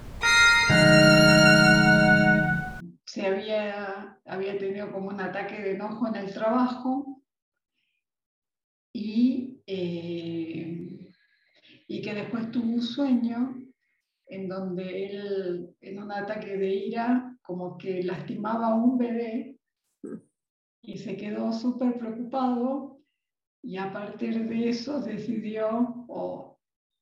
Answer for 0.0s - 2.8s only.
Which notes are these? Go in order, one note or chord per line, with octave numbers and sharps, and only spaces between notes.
A#4 D#6 C7
D3 F3 G#3 A3 D#4 F#5 F6